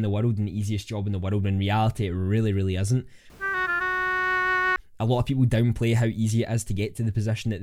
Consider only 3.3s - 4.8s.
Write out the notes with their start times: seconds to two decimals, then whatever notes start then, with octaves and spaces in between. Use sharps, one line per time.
3.41 G4
3.54 F#4
3.67 F4
3.80 F#4